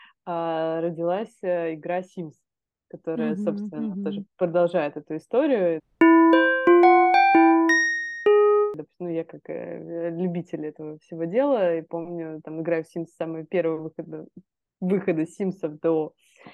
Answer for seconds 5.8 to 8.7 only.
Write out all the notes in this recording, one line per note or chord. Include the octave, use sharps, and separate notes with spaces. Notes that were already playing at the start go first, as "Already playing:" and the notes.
E4
C5
F4
F#5
G5
E4
A#6
G#4